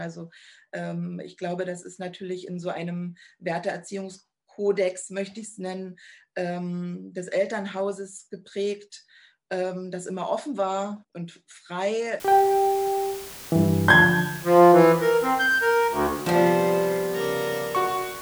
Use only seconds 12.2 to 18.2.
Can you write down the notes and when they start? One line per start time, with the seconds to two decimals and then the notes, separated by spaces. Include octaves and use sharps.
12.24 G4 G5
13.52 G2 E3
13.88 D3 F3 A5 G6 G#6
14.45 F3
14.72 E3
15.01 A#4
15.23 C4
15.39 G6
15.62 A#4
15.91 D2
16.26 C3 F3 G3 B3 C5
17.14 C#3 A#4 D5
17.75 F#4 C#6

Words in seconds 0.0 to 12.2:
Also ähm, ich glaube, das ist natürlich in so einem Werteerziehungskodex, möchte ich es nennen, ähm, des Elternhauses geprägt, ähm, das immer offen war und frei.